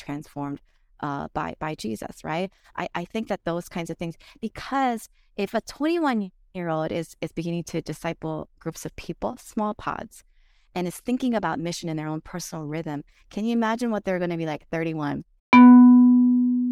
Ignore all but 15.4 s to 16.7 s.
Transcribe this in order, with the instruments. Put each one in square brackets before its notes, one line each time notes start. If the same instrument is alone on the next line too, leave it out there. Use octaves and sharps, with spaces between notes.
[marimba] B3